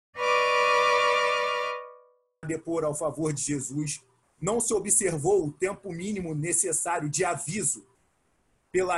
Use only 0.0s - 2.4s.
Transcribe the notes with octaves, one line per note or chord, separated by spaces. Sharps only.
B4 D5 D#5 C#6 D6 F6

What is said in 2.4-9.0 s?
depor ao favor de Jesus, não se observou o tempo mínimo necessário de aviso pela